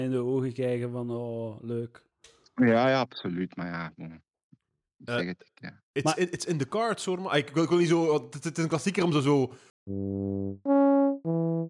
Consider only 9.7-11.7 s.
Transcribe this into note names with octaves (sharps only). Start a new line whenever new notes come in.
G2
C#4
E3